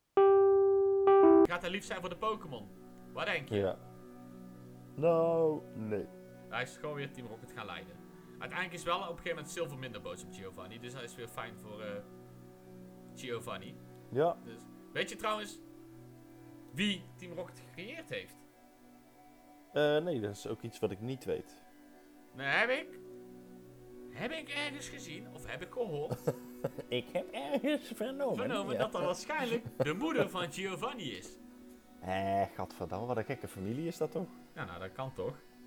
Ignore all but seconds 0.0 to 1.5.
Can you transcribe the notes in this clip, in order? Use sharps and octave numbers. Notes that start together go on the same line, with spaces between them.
G4
G4
E4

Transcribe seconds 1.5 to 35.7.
Gaat hij lief zijn voor de Pokémon? Wat denk je? ja. Nou, nee. Hij is gewoon weer Team Rocket gaan leiden. Uiteindelijk is wel op een gegeven moment Silver minder boos op Giovanni. Dus hij is weer fijn voor eh, Giovanni. Ja. Dus, weet je trouwens wie Team Rocket gecreëerd heeft? Eh, nee, dat is ook iets wat ik niet weet. Nou, heb ik. Heb ik ergens gezien, of heb ik gehoord, Ik heb ergens vernomen. vernomen ja. dat dat waarschijnlijk de moeder van Giovanni is. Eh, gadverdamme, wat een gekke familie is dat toch? Ja, nou, dat kan toch?